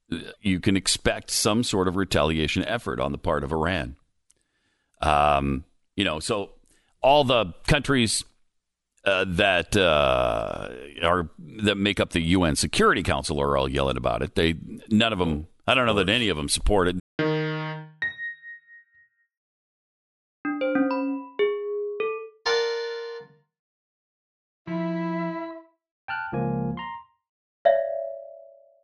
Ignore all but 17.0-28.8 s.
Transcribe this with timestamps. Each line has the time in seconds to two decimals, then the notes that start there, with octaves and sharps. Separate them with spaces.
17.19 D#3
18.02 A#6
20.45 D4
20.61 C5
20.75 C#4
20.91 B5
21.39 G#4
22.00 A4
22.46 F4 A#4 D5 F#5 A5
24.67 F3 E4 E5 B5
26.08 G5 A5 F6 F#6
26.32 C#2 F3 A#3 G#5
26.77 A#5 C6
27.65 C#5 D5 E5 F5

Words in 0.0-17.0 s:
you can expect some sort of retaliation effort on the part of Iran. Um, you know, so all the countries uh, that uh, are that make up the UN Security Council are all yelling about it. They none of them. I don't know that any of them support it.